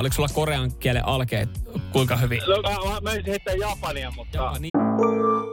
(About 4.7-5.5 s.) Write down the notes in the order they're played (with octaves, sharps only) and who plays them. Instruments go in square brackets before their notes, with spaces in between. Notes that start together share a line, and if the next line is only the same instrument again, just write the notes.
[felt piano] A1 A2
[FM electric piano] A4 A#4 D6